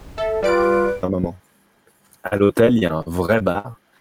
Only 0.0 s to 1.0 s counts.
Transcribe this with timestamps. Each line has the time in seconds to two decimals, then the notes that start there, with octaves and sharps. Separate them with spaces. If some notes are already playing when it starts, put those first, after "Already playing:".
0.18 A4 E5
0.43 G3 F4 B4 D5 D7